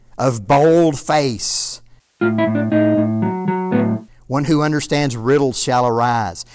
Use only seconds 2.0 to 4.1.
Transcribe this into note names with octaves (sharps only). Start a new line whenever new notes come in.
A2 F4
E4
A2
D4
A2 D#4
A2
F#3
F#3
A2 B3